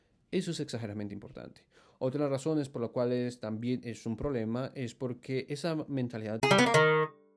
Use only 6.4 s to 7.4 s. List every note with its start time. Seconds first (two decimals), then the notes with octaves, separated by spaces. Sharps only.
6.43 G#4
6.51 G3
6.59 B3
6.66 A#3
6.74 D#3